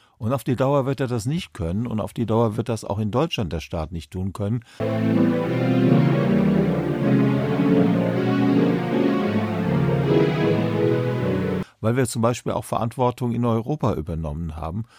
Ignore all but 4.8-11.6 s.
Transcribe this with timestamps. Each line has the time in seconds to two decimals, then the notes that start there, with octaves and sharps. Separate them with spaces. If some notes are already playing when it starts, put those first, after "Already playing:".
Already playing: A2 E3 A3 C4
5.07 E3 G3 B3
5.45 B2 G3 C4 F4
5.83 C#3 E3 G3 A#3 C#4
6.21 D#2 C#3 E3 G3
6.58 D#2 D3 F3
6.97 C3 F3 G#3 C#4
7.35 F2 D3 F#3 A3 C#4
7.73 A#2 F3 G#3
8.11 B2 G#3 C#4 F#4
8.49 D3 F3 A#3
8.88 F3 G#3 C#4 F#4
9.25 G#2 F3 A3
9.63 D#2 C#3 F3 A#3
10.01 D#3 F#3 B3 E4 G#4
10.39 A2 E3 G#3 B3
10.77 B2 G#3 B3
11.16 F#2 D3 F#3